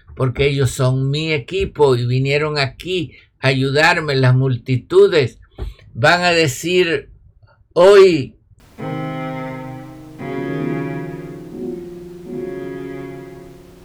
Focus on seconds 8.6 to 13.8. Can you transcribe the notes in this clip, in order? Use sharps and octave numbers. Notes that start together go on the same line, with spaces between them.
C3 D#3
C#3 F#3
F3
D#3
F3
F#3
F3
F#3
C#3 F3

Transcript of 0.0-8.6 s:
porque ellos son mi equipo y vinieron aquí a ayudarme. Las multitudes van a decir, hoy